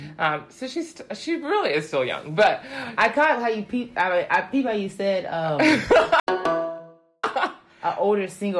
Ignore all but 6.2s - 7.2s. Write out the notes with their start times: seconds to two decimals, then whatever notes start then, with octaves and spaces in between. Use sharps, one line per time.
6.28 F#3
6.45 E3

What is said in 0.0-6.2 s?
Um, so she's she really is still young, but I caught how you peep. I, I peep how you said um,